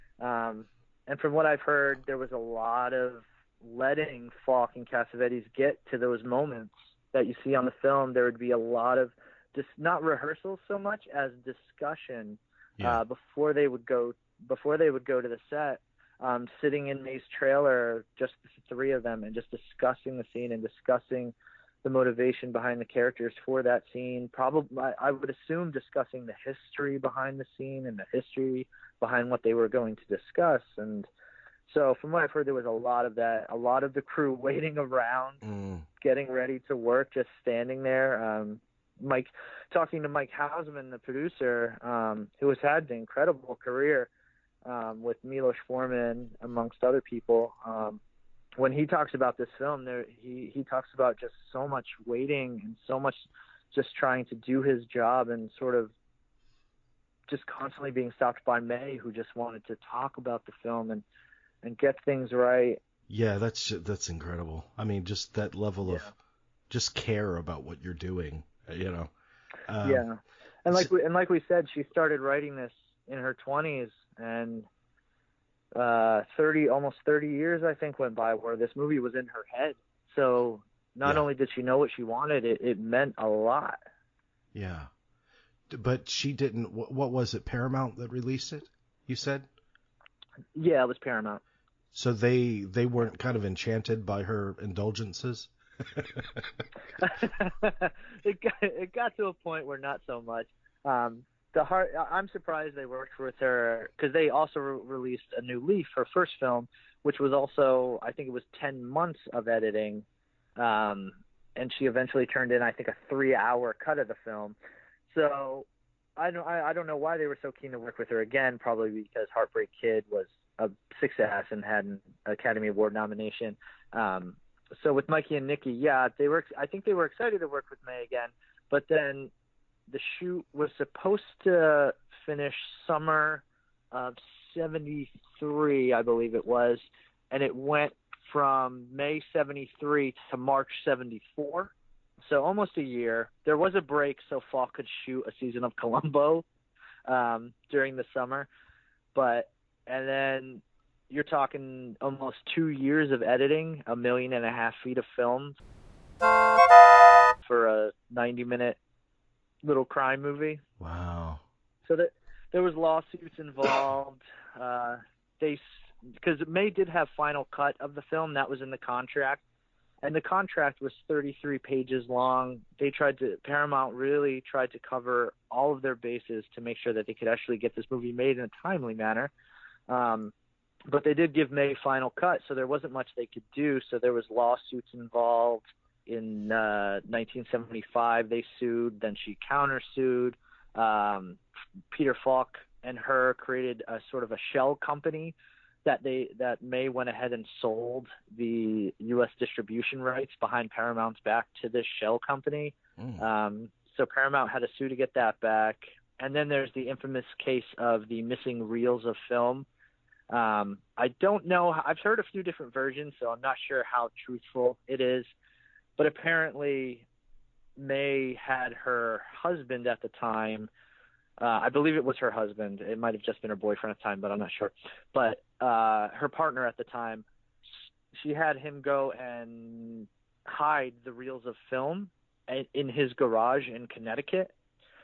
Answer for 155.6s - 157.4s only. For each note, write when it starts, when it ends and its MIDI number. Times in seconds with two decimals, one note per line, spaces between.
156.21 156.57 57
156.21 156.57 72
156.21 156.57 77
156.57 156.65 72
156.57 157.21 77
156.57 156.65 85
156.70 157.31 71
156.70 157.31 75
156.70 157.31 81